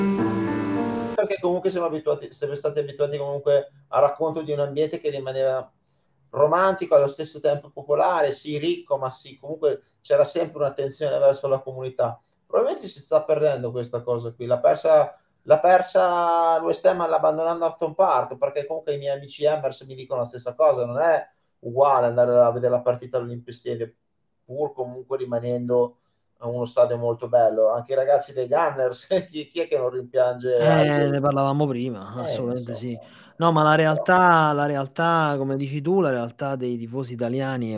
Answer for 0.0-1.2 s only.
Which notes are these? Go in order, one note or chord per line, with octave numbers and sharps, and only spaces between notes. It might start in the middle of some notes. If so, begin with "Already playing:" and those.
Already playing: G3
A2
D4
A#3